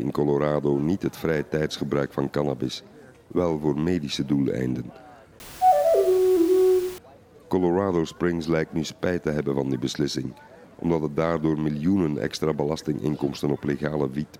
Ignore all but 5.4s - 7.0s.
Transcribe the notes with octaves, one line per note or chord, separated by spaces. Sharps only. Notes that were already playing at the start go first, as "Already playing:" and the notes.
F#5
D5
E5
G4
F#4
E4
F#4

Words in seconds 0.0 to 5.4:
in Colorado niet het vrije tijdsgebruik van cannabis, wel voor medische doeleinden.